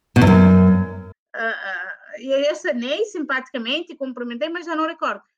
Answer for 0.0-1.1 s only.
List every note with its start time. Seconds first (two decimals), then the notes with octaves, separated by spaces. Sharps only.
0.16 B2
0.21 E2
0.27 F#2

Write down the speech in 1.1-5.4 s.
ah, ah, e eu acenei simpaticamente, cumprimentei, mas já não recordo.